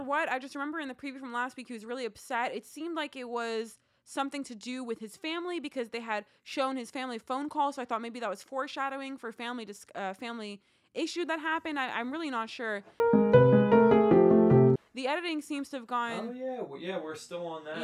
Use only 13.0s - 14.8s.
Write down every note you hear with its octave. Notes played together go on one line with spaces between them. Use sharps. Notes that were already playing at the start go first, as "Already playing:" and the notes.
Already playing: A#4
G#3
C3 B4
G#3
A3 A#4
A3 G#4
F3 G4
A3
C3 G4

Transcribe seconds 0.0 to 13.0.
or what. I just remember in the preview from last week he was really upset. It seemed like it was something to do with his family because they had shown his family phone call. So I thought maybe that was foreshadowing for family dis- uh, family issue that happened. I, I'm really not sure.